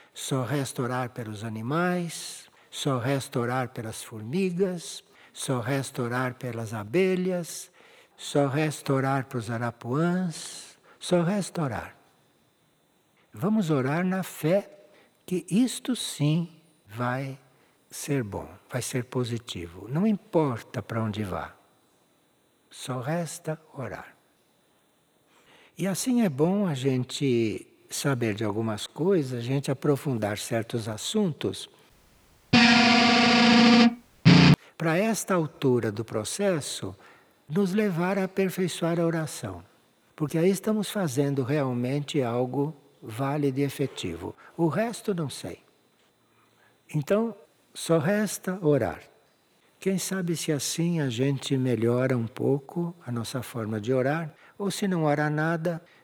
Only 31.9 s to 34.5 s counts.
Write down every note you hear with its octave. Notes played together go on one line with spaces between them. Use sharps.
A#3 B3
F2 D3